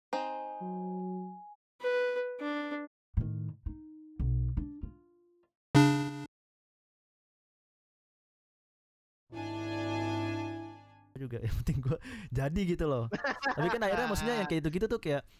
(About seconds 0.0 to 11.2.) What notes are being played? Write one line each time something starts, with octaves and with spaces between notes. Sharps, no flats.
C4 D#4 C5 G#5
F#3
B4
D4
A2 D#3
D#4
B1
D4
F4
C#3 D4
G#1 D4 E4 G#5